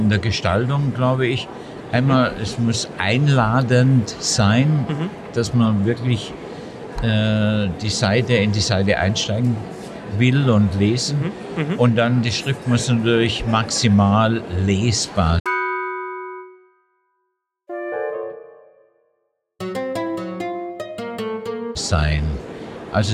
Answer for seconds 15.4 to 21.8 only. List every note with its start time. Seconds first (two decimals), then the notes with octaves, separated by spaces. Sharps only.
15.46 F#4 B5 D#6 F#6 G6 C#7
17.69 F4 D5
17.92 A4 A#4 C5 F#5 G#5
18.13 F4 C#5 D#5
19.60 F#3
19.75 C4
19.95 E4
20.17 F#3
20.40 F4
20.80 D#5
20.98 A#3
21.18 A3
21.46 A#3